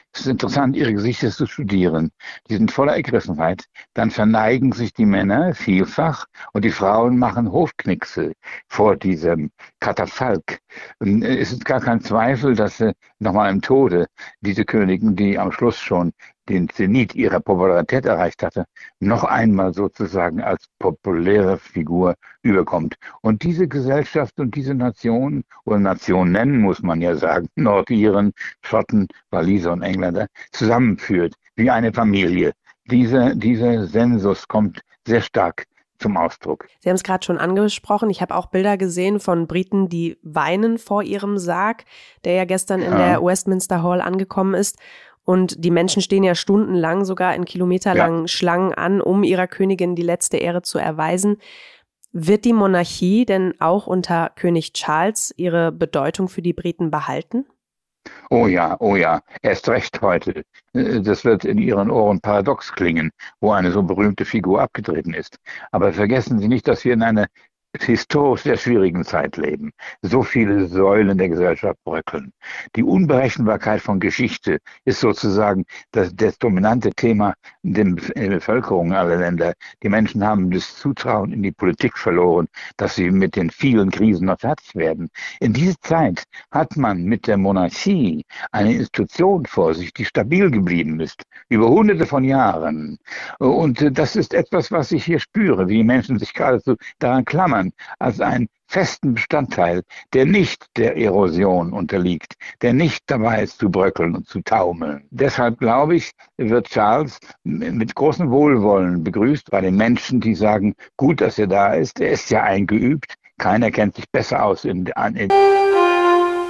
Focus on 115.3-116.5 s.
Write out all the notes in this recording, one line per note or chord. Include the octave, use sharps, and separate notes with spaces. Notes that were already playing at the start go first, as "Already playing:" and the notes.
Already playing: G4
F4